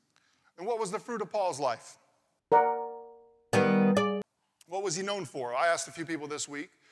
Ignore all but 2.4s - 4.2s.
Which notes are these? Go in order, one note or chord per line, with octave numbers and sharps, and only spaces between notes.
A#4 D5 F#5
D#3 G3 B3
G#4 D5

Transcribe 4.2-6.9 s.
What was he known for? I asked a few people this week,